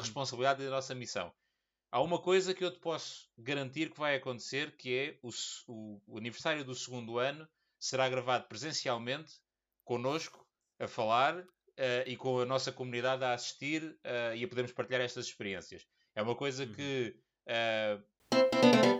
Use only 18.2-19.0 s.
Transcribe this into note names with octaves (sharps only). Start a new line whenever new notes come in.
C4 E4
C4 E4
B3 D4
A3 C4
G3 B3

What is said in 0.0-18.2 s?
responsabilidade e da nossa missão. Há uma coisa que eu te posso garantir que vai acontecer, que é o, o, o aniversário do segundo ano será gravado presencialmente, connosco, a falar uh, e com a nossa comunidade a assistir uh, e a podermos partilhar estas experiências. É uma coisa uhum. que uh,